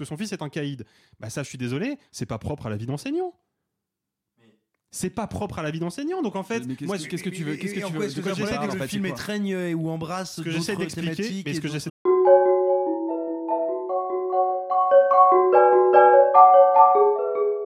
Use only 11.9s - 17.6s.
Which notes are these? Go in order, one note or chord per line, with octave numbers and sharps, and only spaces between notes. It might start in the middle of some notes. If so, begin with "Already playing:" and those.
F#4
C#5 G#5
F#4
C#5 G#5
E4
B4 E5 A5
E4
B4 E5 A5
F#4
C#5 F#5 C#6
F#4
C#5 F#5 C#6
C#5
F#5 C#6
C#5
F#5 C#6
F#4
B4 D5 G#5
F#4
B4 D5 G#5
C#5
F#5 A5 D6
C#5
F#5 A5 D6
G#4
B4 E5
G#4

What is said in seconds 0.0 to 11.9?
son fils est un caïd. Bah ça, je suis désolé, c'est pas propre à la vie d'enseignant. C'est pas propre à la vie d'enseignant, donc en fait, Mais qu'est-ce moi, qu'est-ce que tu veux- qu'est-ce que tu quoi veux- que dire que le film étreigne et ou embrasse Ce que j'essaie d'expliquer, mais ce que j'essaie